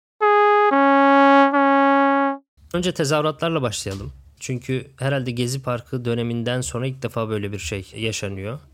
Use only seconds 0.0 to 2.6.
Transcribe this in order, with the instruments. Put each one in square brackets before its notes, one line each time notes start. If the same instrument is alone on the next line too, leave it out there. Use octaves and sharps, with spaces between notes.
[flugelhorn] G#4
C#4
C#4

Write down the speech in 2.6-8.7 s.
Önce tezahüratlarla başlayalım. Çünkü herhalde Gezi Parkı döneminden sonra ilk defa böyle bir şey yaşanıyor.